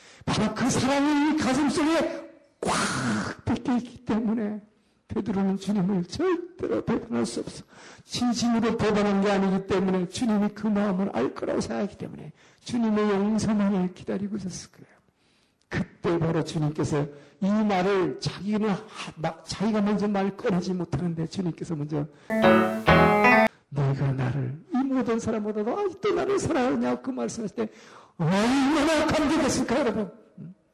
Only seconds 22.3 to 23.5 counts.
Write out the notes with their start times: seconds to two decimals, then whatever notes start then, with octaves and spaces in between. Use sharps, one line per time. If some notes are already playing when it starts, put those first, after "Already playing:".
Already playing: A3
22.44 A2 F#3
22.88 E2 B2 F#3 G#3
23.24 B3
23.32 A3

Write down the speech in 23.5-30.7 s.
너희가 나를 이 모든 사람보다도 아직도 나를 사랑하냐 그 말씀하실 때 얼마나 감격했을까 여러분?